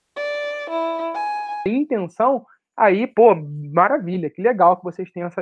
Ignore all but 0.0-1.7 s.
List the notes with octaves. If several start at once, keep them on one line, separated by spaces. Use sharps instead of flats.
D5
E4
G#5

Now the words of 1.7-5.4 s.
intenção, aí, pô, maravilha, que legal que vocês tenham essa